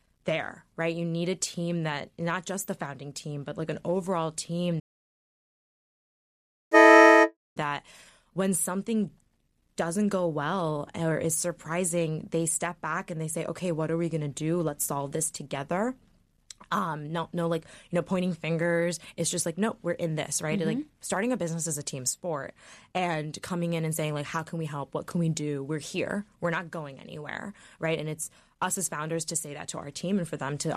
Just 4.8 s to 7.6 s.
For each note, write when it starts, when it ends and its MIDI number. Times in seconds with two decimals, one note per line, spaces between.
6.73 7.23 64
6.73 7.23 69
6.73 7.23 75